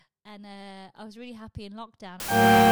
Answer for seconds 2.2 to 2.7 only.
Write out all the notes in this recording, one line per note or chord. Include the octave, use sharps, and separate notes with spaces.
A2 F#3 A#3 G5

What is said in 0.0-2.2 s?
And uh, I was really happy in lockdown.